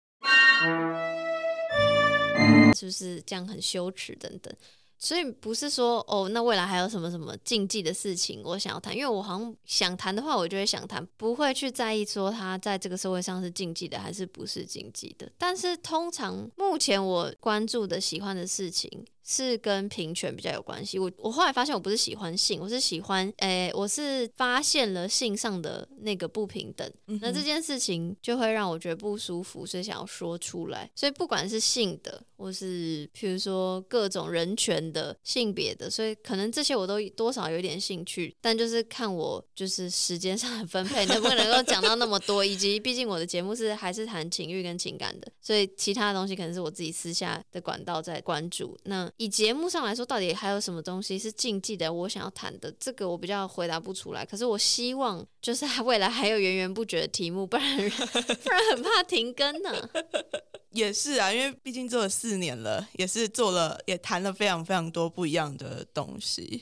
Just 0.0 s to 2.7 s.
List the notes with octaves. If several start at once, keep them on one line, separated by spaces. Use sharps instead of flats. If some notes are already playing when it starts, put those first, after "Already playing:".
C#6 F6 G6 A#6
E3
E5
A1 D5 A6
A1 D#2 A2 D3 D#5 C7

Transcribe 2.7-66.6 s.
是不是这样很羞耻等等。所以不是说哦，那未来还有什么什么禁忌的事情我想要谈，因为我好像想谈的话，我就会想谈，不会去在意说他在这个社会上是禁忌的还是不是禁忌的。但是通常目前我关注的、喜欢的事情是跟平权比较有关系。我我后来发现我不是喜欢性，我是喜欢，诶，我是发现了性上的那个不平等。那这件事情就会让我觉得不舒服，所以想要说出来。所以不管是性的，或是譬如说各种人权的、性别的，所以可能这些我都多少有点兴趣，但就是看我就是时间上的分配 能不能够讲到那么多，以及毕竟我的节目是还是谈情欲跟情感的，所以其他的东西可能是我自己私下的管道在关注。那以节目上来说，到底还有什么东西是禁忌的？我想要谈的，这个我比较回答不出来。可是我希望就是未来还有源源不绝的题目，不然 不然很怕停更呢、也是啊，因为毕竟做了四年了，也是做了，也谈了非常非常多不一样的东西。